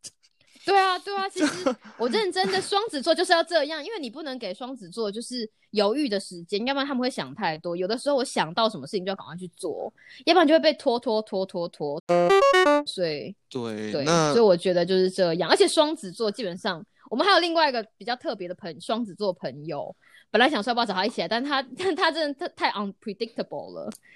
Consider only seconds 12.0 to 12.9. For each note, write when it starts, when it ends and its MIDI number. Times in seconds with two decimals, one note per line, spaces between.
12.09 12.25 53
12.29 12.40 67
12.41 12.50 73
12.53 12.63 66
12.66 12.77 62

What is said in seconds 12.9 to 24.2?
所以对，对，那所以我觉得就是这样。而且双子座基本上，我们还有另外一个比较特别的朋双子座朋友，本来想说要不要找他一起来，但他但他真的太太 unpredictable 了，